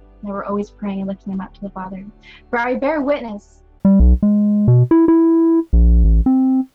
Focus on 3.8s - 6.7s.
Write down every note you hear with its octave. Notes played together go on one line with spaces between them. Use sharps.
G3
B1
G#3
B2
E4
E4
A#1
A1
C4